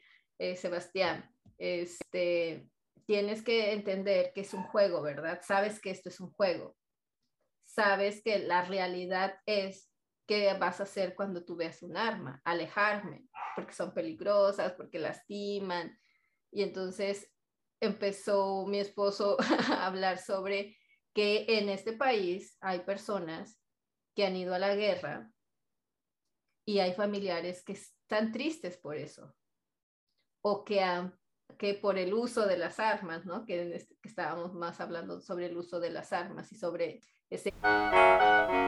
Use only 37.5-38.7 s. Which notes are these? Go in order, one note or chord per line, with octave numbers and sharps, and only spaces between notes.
G#2 F#5
F#3 A#3 C#4 E5
G#2 F#5
E5
F#3 A#3 C#4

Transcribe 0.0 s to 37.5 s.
eh, Sebastián, este, tienes que entender que es un juego, ¿verdad? Sabes que esto es un juego. Sabes que la realidad es qué vas a hacer cuando tú veas un arma, alejarme, porque son peligrosas, porque lastiman. Y entonces empezó mi esposo a hablar sobre que en este país hay personas que han ido a la guerra y hay familiares que están tristes por eso o que, que por el uso de las armas, ¿no? Que, este, que estábamos más hablando sobre el uso de las armas y sobre ese